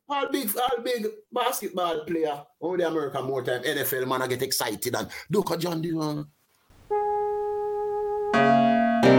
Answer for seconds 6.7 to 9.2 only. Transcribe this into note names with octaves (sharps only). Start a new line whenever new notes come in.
G#4
C#3 A#3 E5 F5
C3 G3 D4 A#4 D#5 G#5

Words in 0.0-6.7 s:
All big, all big basketball player. Only the American more time. NFL man, I get excited and look at John Dillon.